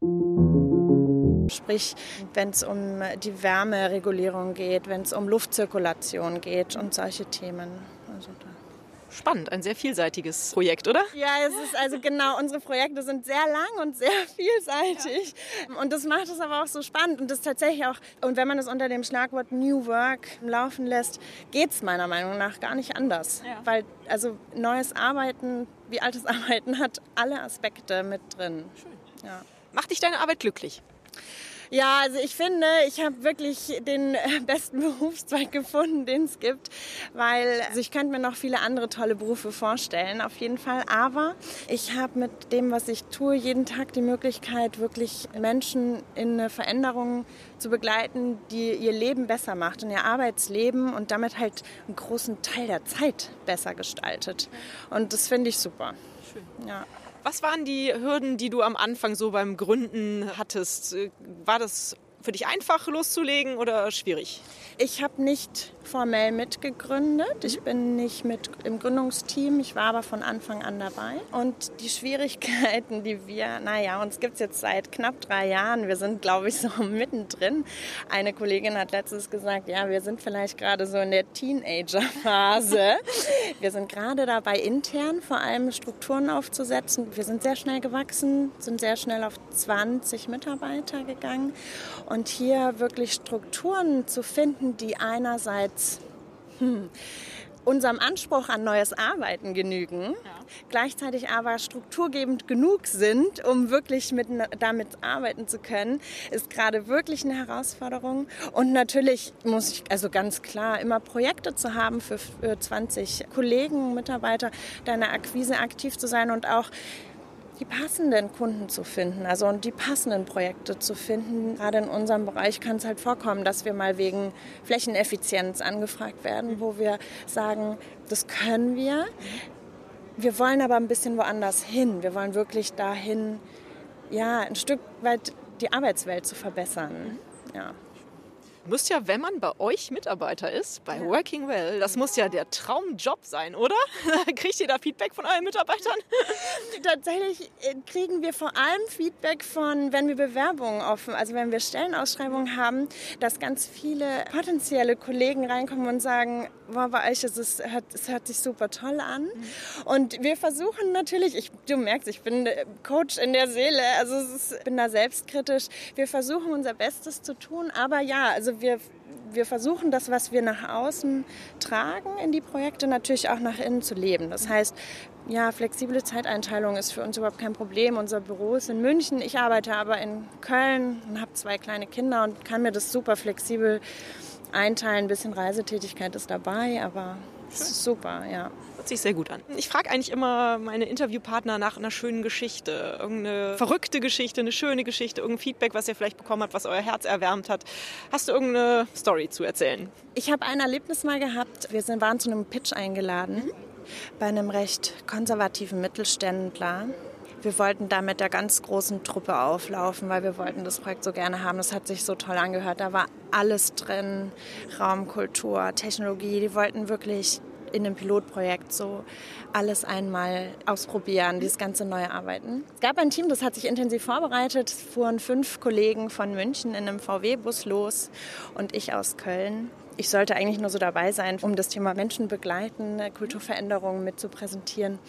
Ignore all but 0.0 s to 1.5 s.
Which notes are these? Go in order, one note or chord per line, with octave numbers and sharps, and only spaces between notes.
F3
F3
E2
C#3
F3
C#3
C#3
E1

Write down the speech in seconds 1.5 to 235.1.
Sprich, wenn es um die Wärmeregulierung geht, wenn es um Luftzirkulation geht und solche Themen. Spannend, ein sehr vielseitiges Projekt, oder? Ja, es ist also genau, unsere Projekte sind sehr lang und sehr vielseitig. Ja. Und das macht es aber auch so spannend. Und das tatsächlich auch, und wenn man es unter dem Schlagwort New Work laufen lässt, geht es meiner Meinung nach gar nicht anders. Ja. Weil also neues Arbeiten wie altes Arbeiten hat alle Aspekte mit drin. Schön. Ja. Macht dich deine Arbeit glücklich? Ja, also ich finde, ich habe wirklich den besten Berufszweig gefunden, den es gibt, weil also ich könnte mir noch viele andere tolle Berufe vorstellen, auf jeden Fall. Aber ich habe mit dem, was ich tue, jeden Tag die Möglichkeit, wirklich Menschen in eine Veränderung zu begleiten, die ihr Leben besser macht und ihr Arbeitsleben und damit halt einen großen Teil der Zeit besser gestaltet. Und das finde ich super. Schön. Ja. Was waren die Hürden, die du am Anfang so beim Gründen hattest? War das für dich einfach loszulegen oder schwierig? Ich habe nicht formell mitgegründet. Ich bin nicht mit im Gründungsteam. Ich war aber von Anfang an dabei. Und die Schwierigkeiten, die wir, naja, uns gibt es jetzt seit knapp drei Jahren. Wir sind, glaube ich, so mittendrin. Eine Kollegin hat letztens gesagt, ja, wir sind vielleicht gerade so in der Teenager-Phase. wir sind gerade dabei, intern vor allem Strukturen aufzusetzen. Wir sind sehr schnell gewachsen, sind sehr schnell auf 20 Mitarbeiter gegangen. Und hier wirklich Strukturen zu finden, die einerseits hm, unserem Anspruch an neues Arbeiten genügen, ja. gleichzeitig aber strukturgebend genug sind, um wirklich mit, damit arbeiten zu können, ist gerade wirklich eine Herausforderung. Und natürlich muss ich also ganz klar immer Projekte zu haben für, für 20 Kollegen, Mitarbeiter, deine Akquise aktiv zu sein und auch die passenden Kunden zu finden, also und die passenden Projekte zu finden. Gerade in unserem Bereich kann es halt vorkommen, dass wir mal wegen Flächeneffizienz angefragt werden, wo wir sagen, das können wir. Wir wollen aber ein bisschen woanders hin. Wir wollen wirklich dahin, ja, ein Stück weit die Arbeitswelt zu verbessern. Ja müsst ja, wenn man bei euch Mitarbeiter ist, bei. Working Well, das muss ja der Traumjob sein, oder? Kriegt ihr da Feedback von euren Mitarbeitern? Tatsächlich äh, kriegen wir vor allem Feedback von, wenn wir Bewerbungen offen, also wenn wir Stellenausschreibungen haben, dass ganz viele potenzielle Kollegen reinkommen und sagen, wow, bei euch ist es, hört, es hört sich super toll an. Mhm. Und wir versuchen natürlich, ich, du merkst, ich bin Coach in der Seele, also ich bin da selbstkritisch. Wir versuchen unser Bestes zu tun, aber ja, also wir, wir versuchen das, was wir nach außen tragen in die Projekte, natürlich auch nach innen zu leben. Das heißt, ja, flexible Zeiteinteilung ist für uns überhaupt kein Problem. Unser Büro ist in München, ich arbeite aber in Köln und habe zwei kleine Kinder und kann mir das super flexibel einteilen. Ein bisschen Reisetätigkeit ist dabei, aber super, ja. Hört sich sehr gut an. Ich frage eigentlich immer meine Interviewpartner nach einer schönen Geschichte. Irgendeine verrückte Geschichte, eine schöne Geschichte, irgendein Feedback, was ihr vielleicht bekommen habt, was euer Herz erwärmt hat. Hast du irgendeine Story zu erzählen? Ich habe ein Erlebnis mal gehabt. Wir sind, waren zu einem Pitch eingeladen mhm. bei einem recht konservativen Mittelständler wir wollten da mit der ganz großen Truppe auflaufen, weil wir wollten das Projekt so gerne haben. Das hat sich so toll angehört. Da war alles drin, Raumkultur, Technologie. Die wollten wirklich in dem Pilotprojekt so alles einmal ausprobieren, dieses ganze neue Arbeiten. Es gab ein Team, das hat sich intensiv vorbereitet. Es fuhren fünf Kollegen von München in einem VW-Bus los und ich aus Köln. Ich sollte eigentlich nur so dabei sein, um das Thema Menschen begleiten, Kulturveränderungen mit zu präsentieren.